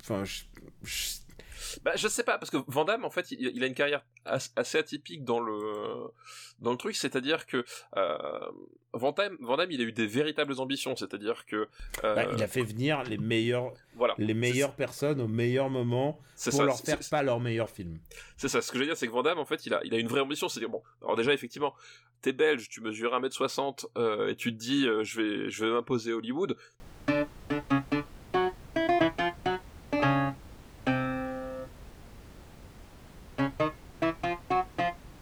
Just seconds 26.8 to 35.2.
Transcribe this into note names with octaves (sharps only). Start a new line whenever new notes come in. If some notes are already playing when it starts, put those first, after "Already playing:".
D3 D4
D3 D4
C#3 C#4
D3 D4
F#3 F#4
E4
F4
E3 E4
F3 F4
F#3 F#4
D4
C#3 C#4
C3 C4
C#3 C#4
D#3 D#4
E3 E4
F3 F4
F#3 F#4
F3 F4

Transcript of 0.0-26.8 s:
Enfin, je- je- Bah, je sais pas, parce que Van Damme, en fait, il, il a une carrière as- assez atypique dans le dans le truc, c'est-à-dire que euh, Van, Damme, Van Damme, il a eu des véritables ambitions, c'est-à-dire que euh, bah, il a fait venir les meilleurs, voilà, les meilleures personnes au meilleur moment pour ça, leur faire pas leur meilleur film. C'est ça, ce que je veux dire, c'est que Van Damme, en fait, il a, il a une vraie ambition, c'est-à-dire, bon, alors déjà, effectivement, t'es belge, tu mesures 1m60, euh, et tu te dis, euh, je vais, je vais m'imposer Hollywood,